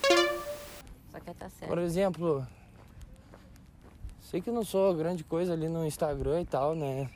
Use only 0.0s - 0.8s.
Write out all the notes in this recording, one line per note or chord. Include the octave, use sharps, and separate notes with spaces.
C#5
F4
D5